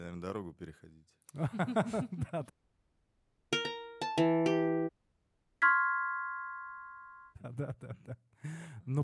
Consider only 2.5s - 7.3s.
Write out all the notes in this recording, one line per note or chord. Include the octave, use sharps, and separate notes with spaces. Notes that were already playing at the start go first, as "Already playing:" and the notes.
A#4
A#5
A5
E3
G4
C6 C#6 F6 G#6 B6